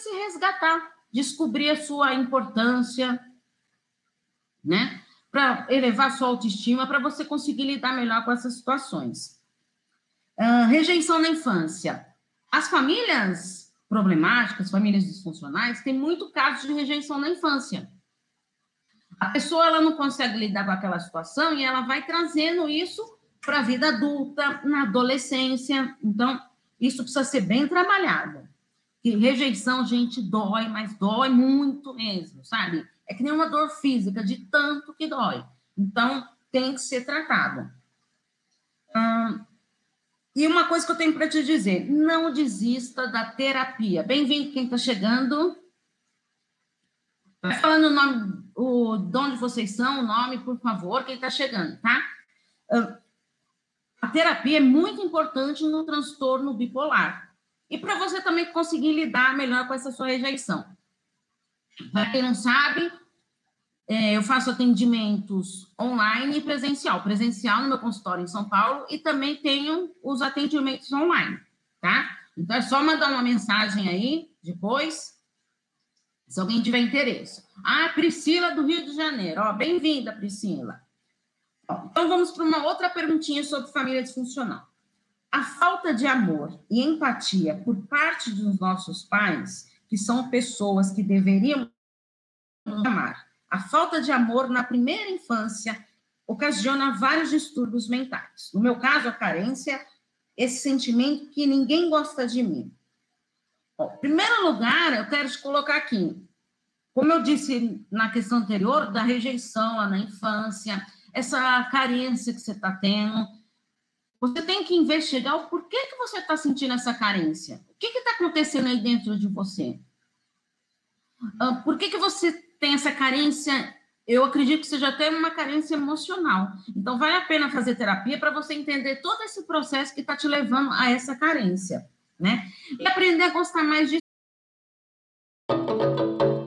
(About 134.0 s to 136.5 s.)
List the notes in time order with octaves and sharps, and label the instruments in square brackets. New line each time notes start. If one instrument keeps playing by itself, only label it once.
[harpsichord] A#1 B2 E3
A#1 A3
A1 C#3 B3
A2 B4
C#3 E3 A3 G4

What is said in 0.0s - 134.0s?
se resgatar, descobrir a sua importância, né? Para elevar sua autoestima, para você conseguir lidar melhor com essas situações. Uh, rejeição na infância. As famílias problemáticas, famílias disfuncionais, têm muito caso de rejeição na infância. A pessoa ela não consegue lidar com aquela situação e ela vai trazendo isso para a vida adulta, na adolescência. Então, isso precisa ser bem trabalhado. Que rejeição, gente, dói, mas dói muito mesmo, sabe? É que nem uma dor física, de tanto que dói. Então, tem que ser tratado. Hum, e uma coisa que eu tenho para te dizer: não desista da terapia. Bem-vindo quem está chegando. Vai falando o nome, o, de onde vocês são, o nome, por favor, quem está chegando, tá? A terapia é muito importante no transtorno bipolar. E para você também conseguir lidar melhor com essa sua rejeição. Para quem não sabe, é, eu faço atendimentos online e presencial. Presencial no meu consultório em São Paulo e também tenho os atendimentos online, tá? Então é só mandar uma mensagem aí depois se alguém tiver interesse. Ah, Priscila do Rio de Janeiro. Ó, bem-vinda, Priscila. Então vamos para uma outra perguntinha sobre família disfuncional. A falta de amor e empatia por parte dos nossos pais, que são pessoas que deveriam amar, a falta de amor na primeira infância ocasiona vários distúrbios mentais. No meu caso, a carência, esse sentimento que ninguém gosta de mim. Bom, em primeiro lugar, eu quero te colocar aqui, como eu disse na questão anterior, da rejeição lá na infância, essa carência que você está tendo, você tem que investigar o porquê que você está sentindo essa carência. O que está acontecendo aí dentro de você? Uh, por que, que você tem essa carência? Eu acredito que seja até uma carência emocional. Então, vale a pena fazer terapia para você entender todo esse processo que está te levando a essa carência né? E aprender a gostar mais de